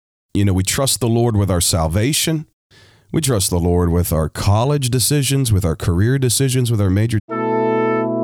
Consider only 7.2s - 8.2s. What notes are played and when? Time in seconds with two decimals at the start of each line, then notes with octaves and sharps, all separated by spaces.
7.31 B2 A3 E4 A4